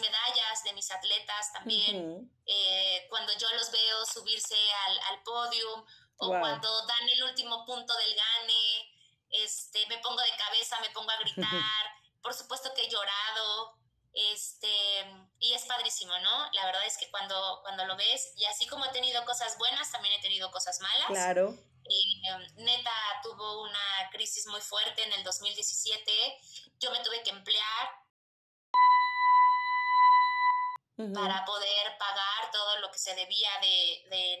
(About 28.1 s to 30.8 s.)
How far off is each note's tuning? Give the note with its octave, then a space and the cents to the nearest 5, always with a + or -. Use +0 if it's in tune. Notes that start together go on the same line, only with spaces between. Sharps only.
B5 +15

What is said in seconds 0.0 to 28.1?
medallas de mis atletas también, eh, cuando yo los veo subirse al, al podium o cuando dan el último punto del gane, este, me pongo de cabeza, me pongo a gritar, por supuesto que he llorado, este, y es padrísimo, ¿no? La verdad es que cuando, cuando lo ves, y así como he tenido cosas buenas, también he tenido cosas malas. Claro. Neta tuvo una crisis muy fuerte en el 2017. Yo me tuve que emplear